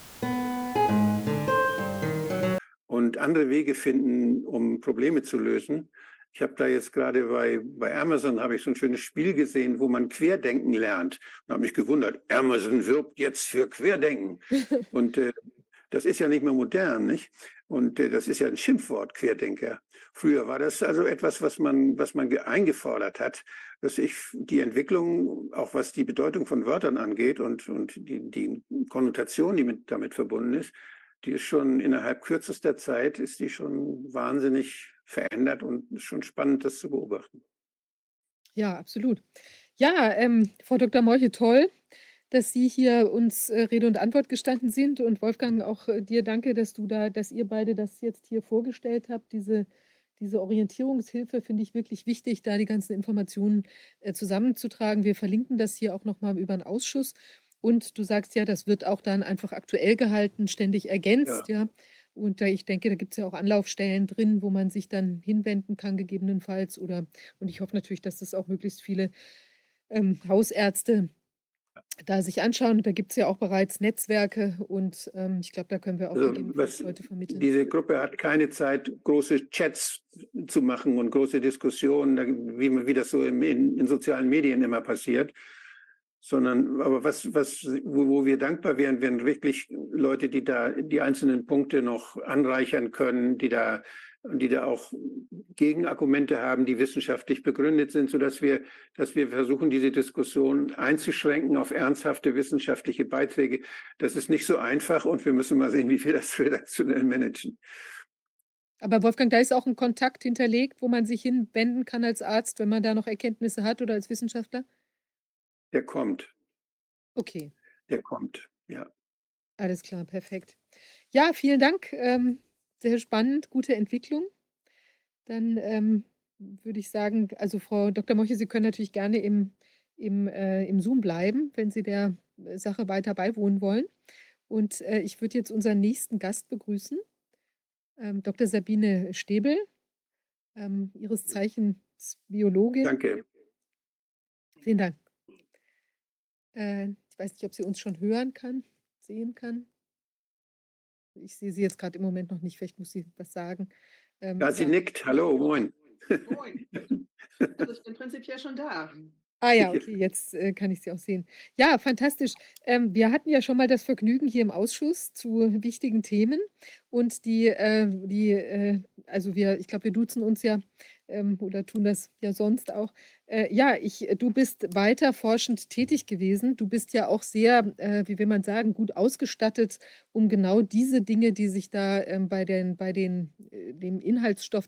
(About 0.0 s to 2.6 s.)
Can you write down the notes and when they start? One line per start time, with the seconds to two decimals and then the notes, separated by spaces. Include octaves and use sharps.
0.22 B3
0.75 G#4
0.88 G#2
1.27 D3
1.48 C5
1.78 G2
2.02 D#3
2.30 F#3
2.43 F#3